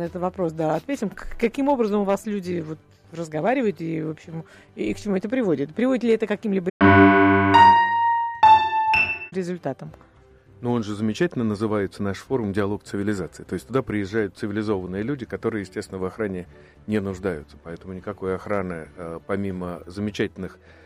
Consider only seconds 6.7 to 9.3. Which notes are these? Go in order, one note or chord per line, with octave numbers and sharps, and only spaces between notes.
G2
A#5
A5
E7